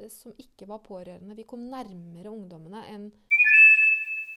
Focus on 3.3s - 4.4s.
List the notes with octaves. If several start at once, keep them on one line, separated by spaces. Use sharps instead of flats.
D7
D#7
A6
E7